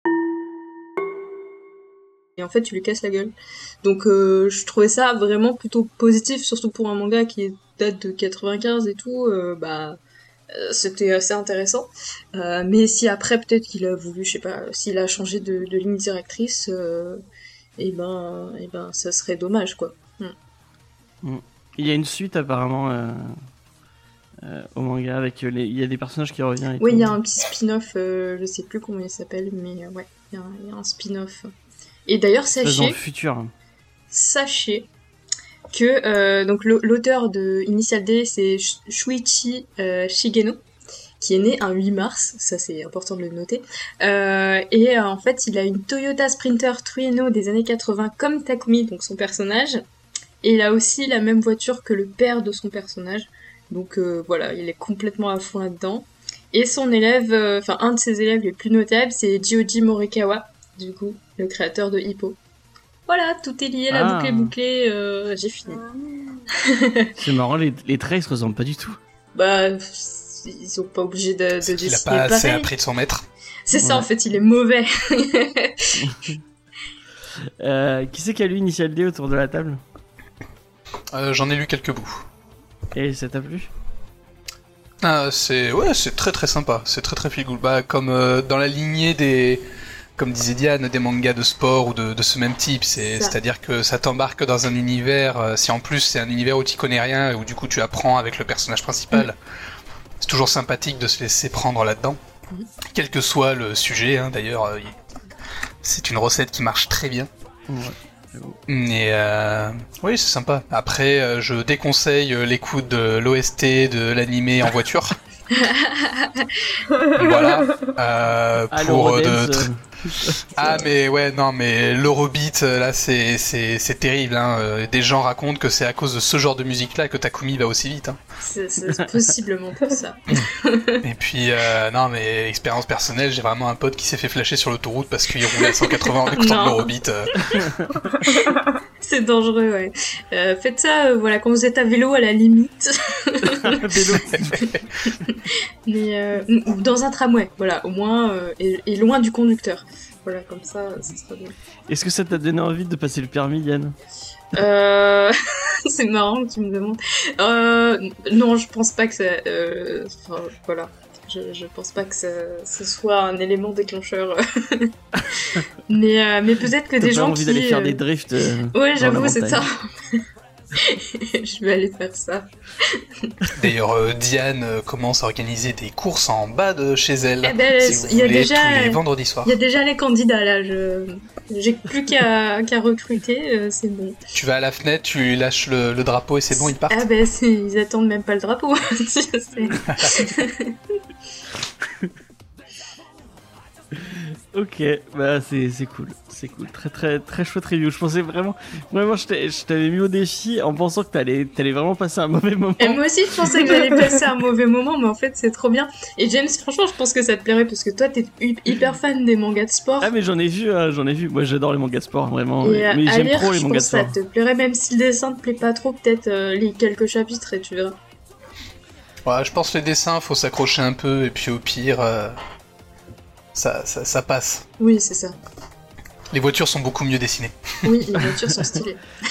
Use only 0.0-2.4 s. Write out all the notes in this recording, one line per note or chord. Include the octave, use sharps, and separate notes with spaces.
E4
G4